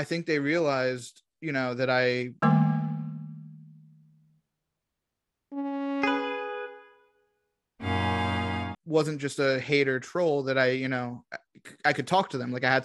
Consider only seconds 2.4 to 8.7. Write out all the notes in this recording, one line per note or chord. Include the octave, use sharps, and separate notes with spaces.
D#3 G3 A3 A#3 A#4 D6
C#4
G#4 B4
F#2 A#2 C#4 D#4 F5 G#5